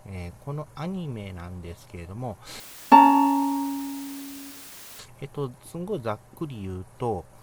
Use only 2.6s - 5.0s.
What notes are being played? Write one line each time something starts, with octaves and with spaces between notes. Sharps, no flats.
C#4 A5 A#5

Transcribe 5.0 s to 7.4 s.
えっ、と、すんごいざっくり言うと、